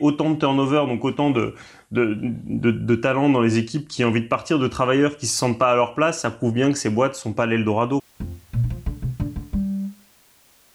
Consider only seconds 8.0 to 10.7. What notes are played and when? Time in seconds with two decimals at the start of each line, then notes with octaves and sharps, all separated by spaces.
8.20 F2
8.53 A#2
8.64 D#3
8.70 F3
8.86 D3
9.02 C3
9.20 D3
9.36 D3
9.53 G3